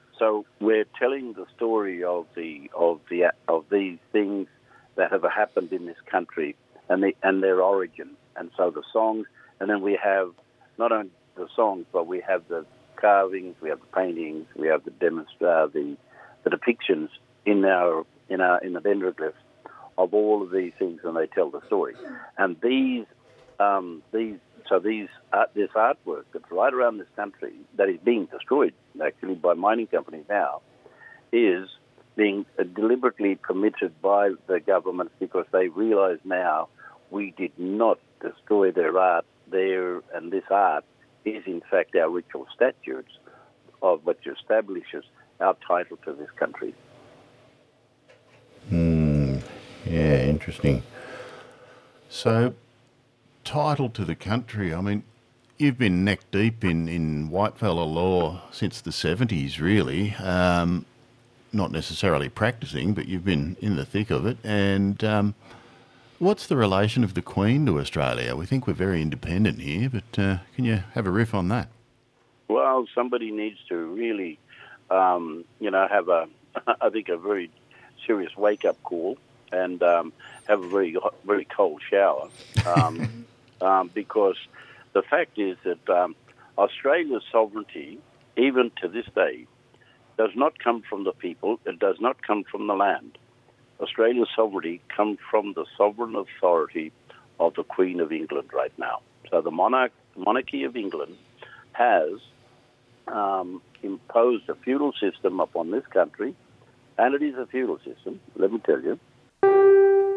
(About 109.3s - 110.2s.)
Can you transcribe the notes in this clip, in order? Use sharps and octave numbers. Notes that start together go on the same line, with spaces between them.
G4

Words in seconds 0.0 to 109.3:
so we're telling the story of the of the of these things that have happened in this country and the and their origin. And so the songs, and then we have not only the songs, but we have the carvings, we have the paintings, we have the demonstra- the the depictions in our in our in the dendroglyphs of all of these things, and they tell the story. And these um, these so these this artwork that's right around this country that is being destroyed actually by mining companies now is being deliberately permitted by the government because they realise now we did not destroy their art there, and this art is in fact our ritual statutes of which establishes our title to this country. Hmm. Yeah, interesting. So, title to the country. I mean, you've been neck deep in in whitefella law since the seventies, really. Um, not necessarily practicing, but you've been in the thick of it. And um, what's the relation of the Queen to Australia? We think we're very independent here, but uh, can you have a riff on that? Well, somebody needs to really, um, you know, have a, I think, a very serious wake up call and um, have a very, very cold shower. Um, um, because the fact is that um, Australia's sovereignty, even to this day, does not come from the people, it does not come from the land. Australia's sovereignty comes from the sovereign authority of the Queen of England right now. So the monarch, monarchy of England has um, imposed a feudal system upon this country, and it is a feudal system, let me tell you.